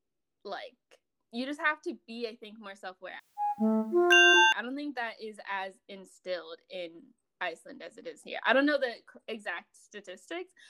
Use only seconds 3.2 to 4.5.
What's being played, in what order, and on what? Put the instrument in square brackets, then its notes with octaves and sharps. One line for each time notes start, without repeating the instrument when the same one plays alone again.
[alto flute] G#5
A3
F4
[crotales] G6 F7
[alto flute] A5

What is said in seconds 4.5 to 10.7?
I don't think that is as instilled in Iceland as it is here. I don't know the exact statistics,